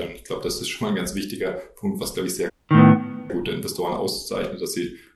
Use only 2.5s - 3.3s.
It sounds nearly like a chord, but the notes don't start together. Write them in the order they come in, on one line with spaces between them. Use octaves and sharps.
D#3 A2 B3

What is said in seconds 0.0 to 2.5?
Und ich glaube, das ist schon mal ein ganz wichtiger Punkt, was, glaube ich, sehr